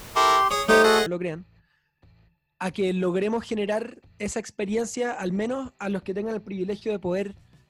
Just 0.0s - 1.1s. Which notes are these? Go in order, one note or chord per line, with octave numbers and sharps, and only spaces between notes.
E4 G4 A4 A#4 C6
G#4 C#5 D#6
A3 D#4 G4 C5 C#5 D#6
F#4 G#4 A4 D#5 F#5